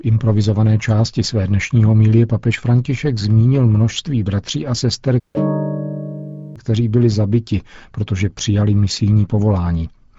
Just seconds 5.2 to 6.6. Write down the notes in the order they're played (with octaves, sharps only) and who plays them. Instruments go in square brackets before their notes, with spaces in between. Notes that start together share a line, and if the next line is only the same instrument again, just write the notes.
[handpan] D3 G3 D#4 A4 A#4 C#5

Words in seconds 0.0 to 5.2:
improvizované části své dnešního mílie papež František zmínil množství bratří a sester,